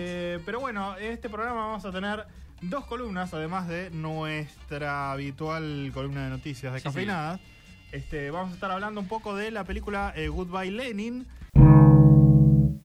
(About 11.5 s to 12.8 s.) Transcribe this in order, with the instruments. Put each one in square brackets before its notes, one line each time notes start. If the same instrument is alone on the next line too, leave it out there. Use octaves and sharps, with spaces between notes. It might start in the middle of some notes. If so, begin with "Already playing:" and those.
[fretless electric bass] C#2 D#3